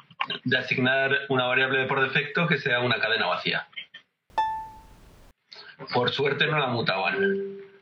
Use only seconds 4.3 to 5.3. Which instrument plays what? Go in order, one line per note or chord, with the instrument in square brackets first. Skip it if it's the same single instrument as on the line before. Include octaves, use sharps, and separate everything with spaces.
[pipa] A5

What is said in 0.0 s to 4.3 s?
de asignar una variable por defecto que sea una cadena vacía.